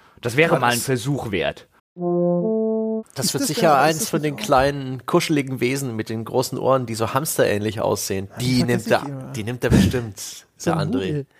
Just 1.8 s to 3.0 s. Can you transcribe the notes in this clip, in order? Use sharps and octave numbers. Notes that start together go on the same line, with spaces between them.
F3
A3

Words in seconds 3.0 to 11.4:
Das wird das sicher eins von den kleinen, kuscheligen Wesen mit den großen Ohren, die so hamsterähnlich aussehen. Die nimmt er, die nimmt er bestimmt, der André.